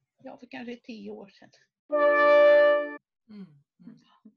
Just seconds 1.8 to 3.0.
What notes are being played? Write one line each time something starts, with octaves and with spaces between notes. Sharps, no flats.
D4 F4 A4 D5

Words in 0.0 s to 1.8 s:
ja, för kanske tio år sedan.